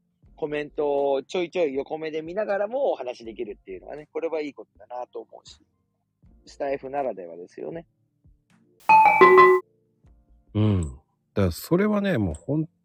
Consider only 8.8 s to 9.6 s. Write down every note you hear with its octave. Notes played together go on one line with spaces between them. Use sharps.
A5
G#5
F#4
F#4